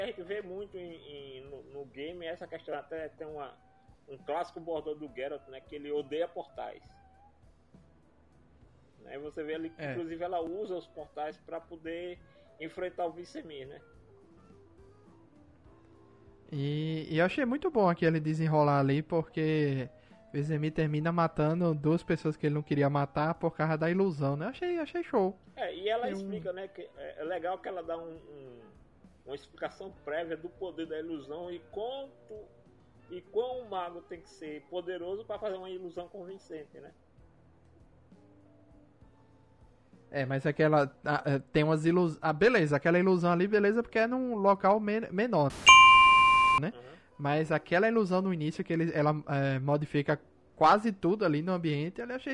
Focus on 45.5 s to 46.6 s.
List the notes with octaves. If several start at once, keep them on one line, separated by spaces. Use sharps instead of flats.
C6 D7 F7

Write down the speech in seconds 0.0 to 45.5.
a gente vê muito em, em- no, no game é essa questão. Até tem uma, um clássico bordão do Geralt, né? Que ele odeia portais. Né, você vê ali que É. inclusive ela usa os portais para poder enfrentar o Vicemir, né? E, e eu achei muito bom aquele desenrolar ali, porque Vezemir termina matando duas pessoas que ele não queria matar por causa da ilusão, né? Achei, achei show. É, e ela Eu- explica, né, que é é legal que ela dá um, um- uma explicação prévia do poder da ilusão e quanto e quão o mago tem que ser poderoso para fazer uma ilusão convincente, né? É, mas aquela. é, tem umas ilusões. Ah, beleza, aquela ilusão ali, beleza, porque é num local men- menor,